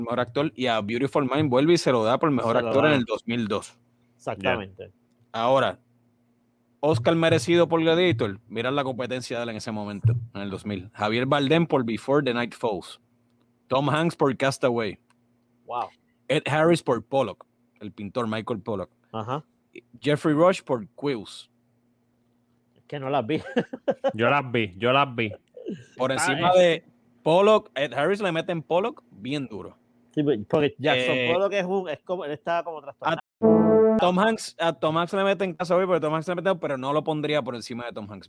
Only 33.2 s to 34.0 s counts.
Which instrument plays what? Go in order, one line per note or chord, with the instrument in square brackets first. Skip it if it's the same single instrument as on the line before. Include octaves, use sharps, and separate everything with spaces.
[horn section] G#2 E3 A3